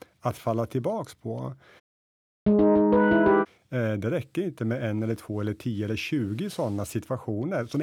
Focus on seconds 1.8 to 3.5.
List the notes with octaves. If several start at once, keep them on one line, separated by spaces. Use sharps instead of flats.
G#3
D#4
D#4
B4
E4
G4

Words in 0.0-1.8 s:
att falla tillbaks på.